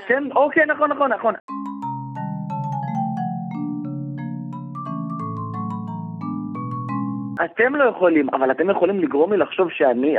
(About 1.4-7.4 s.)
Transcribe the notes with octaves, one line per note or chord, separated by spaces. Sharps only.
G#3 C#4 C6
B5
C3 A#5
D#3 G3 A5
C#3 A5
A5
G#5
F3 A3
G5
F3 F#5
A#3 D4
C#3
F3 A#3
C#3 B5
D6
E3 A3 C#4 C#6
D6
A2 C#6
C6
F#3 A3 C#6
B5
E3 A#5
G#3 B3 D4 D6
B2 C#6
C#6
G#3 C#4 C6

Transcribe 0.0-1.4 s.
אתם, אוקיי, נכון, נכון, נכון.